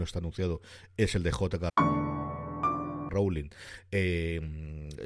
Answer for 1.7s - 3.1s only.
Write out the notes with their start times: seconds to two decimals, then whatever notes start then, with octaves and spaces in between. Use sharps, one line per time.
1.77 E1 E2 D3 A3 D4 C#6
2.63 D6